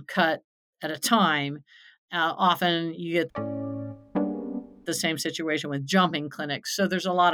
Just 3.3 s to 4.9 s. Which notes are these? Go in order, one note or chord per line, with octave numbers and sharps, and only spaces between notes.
A2 C#4 D5
G3 G#3 A#3 B3 C#4 D4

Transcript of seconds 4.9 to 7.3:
the same situation with jumping clinics. So there's a lot